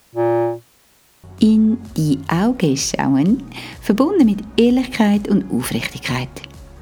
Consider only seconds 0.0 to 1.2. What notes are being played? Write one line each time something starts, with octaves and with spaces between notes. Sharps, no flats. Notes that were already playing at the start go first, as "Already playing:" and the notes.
A#2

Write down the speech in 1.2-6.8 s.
in die Augen schauen, verbunden mit Ehrlichkeit und Aufrichtigkeit.